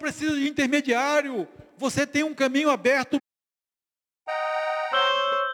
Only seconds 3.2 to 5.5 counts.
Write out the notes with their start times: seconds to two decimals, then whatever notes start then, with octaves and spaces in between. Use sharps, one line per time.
4.28 D#5 F#5 G5 A#5
4.93 C5 C#5 E6 G6 G7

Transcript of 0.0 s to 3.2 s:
precisa de intermediário, você tem um caminho aberto